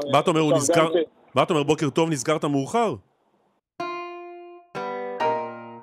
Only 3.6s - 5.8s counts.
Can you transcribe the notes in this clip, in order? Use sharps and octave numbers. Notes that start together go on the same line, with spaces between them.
F4
G3 B3
A#2 A#4 D#5 G5 A#5